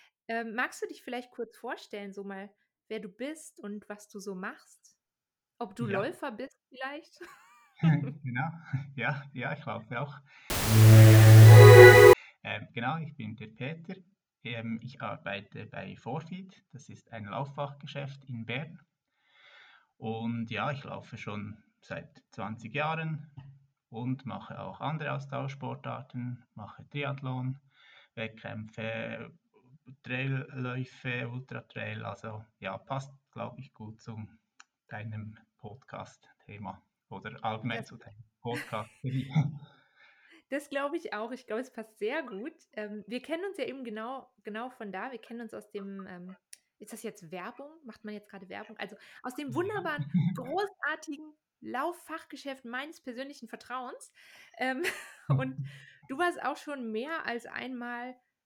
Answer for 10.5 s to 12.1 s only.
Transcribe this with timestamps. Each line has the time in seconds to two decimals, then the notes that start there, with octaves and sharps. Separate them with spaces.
10.63 A2
11.36 F#4 G#4 B4 B6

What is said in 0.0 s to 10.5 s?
ähm, magst du dich vielleicht kurz vorstellen, so mal, wer du bist und was du so machst? Ob du ja. Läufer bist vielleicht? genau, ja, ja, ich laufe auch.